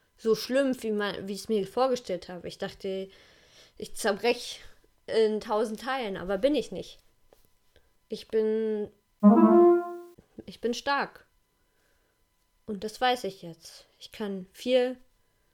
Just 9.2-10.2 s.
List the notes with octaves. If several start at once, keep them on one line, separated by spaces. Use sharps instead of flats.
G#3
A#3
E4
A3
F4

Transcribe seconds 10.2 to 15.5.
ich bin stark. Und das weiß ich jetzt. Ich kann viel,